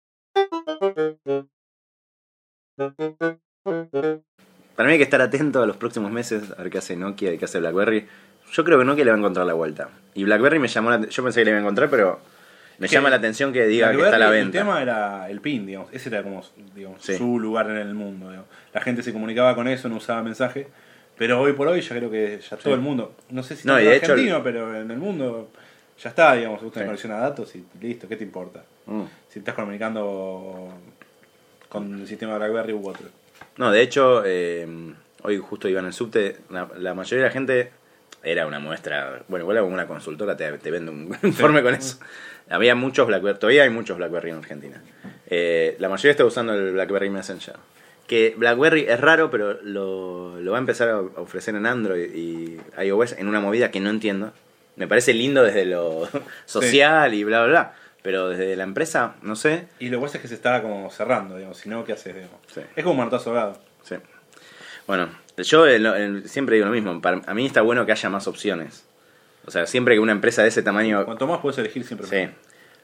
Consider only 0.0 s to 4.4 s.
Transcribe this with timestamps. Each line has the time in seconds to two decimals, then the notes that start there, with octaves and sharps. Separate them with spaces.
0.36 G4
0.52 E4
0.68 D#4
0.82 G3
0.97 D#3
1.28 C#3
2.79 C#3
3.00 D#3
3.21 E3
3.66 G3
3.71 E3
3.94 C#3
4.02 D#3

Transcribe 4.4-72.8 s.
para mí hay que estar atento a los próximos meses a ver qué hace Nokia y qué hace BlackBerry. Yo creo que Nokia le va a encontrar la vuelta. Y BlackBerry me llamó la Yo pensé que le iba a encontrar, pero me Que llama la atención que diga que está a la El venta. tema era el PIN, digamos. Ese era como digamos, Sí. su lugar en el mundo. digamos. La gente se comunicaba con eso, no usaba mensaje. Pero hoy por hoy ya creo que ya todo el mundo, no sé si No, en argentino, pero en el mundo ya está, digamos, usa Sí. conexión a datos y listo, ¿qué te importa? Mm. Si estás comunicando con el sistema BlackBerry u otro. No, de hecho, eh, hoy justo iba en el subte, la, la mayoría de la gente era una muestra, bueno, igual como una consultora te, te vende un informe con eso. Había muchos BlackBerry, todavía hay muchos BlackBerry en Argentina. Eh, la mayoría está usando el BlackBerry Messenger. Que BlackBerry es raro, pero lo, lo va a empezar a ofrecer en Android y iOS en una movida que no entiendo. Me parece lindo desde lo social y bla, bla, bla. Pero desde la empresa, no sé. Y lo que pasa es que se está como cerrando, digamos, si no, ¿qué haces? Digamos? Sí. Es como un martazo ahogado. Sí. Bueno, yo en lo- en- siempre digo lo mismo. Para, a mí está bueno que haya más opciones. O sea, siempre que una empresa de ese tamaño. Cuanto más puedes elegir, siempre Sí. mejor.